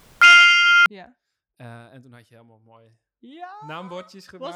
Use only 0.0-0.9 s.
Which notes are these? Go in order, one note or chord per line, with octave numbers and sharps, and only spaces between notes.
F6 C7 D#7 F7 G7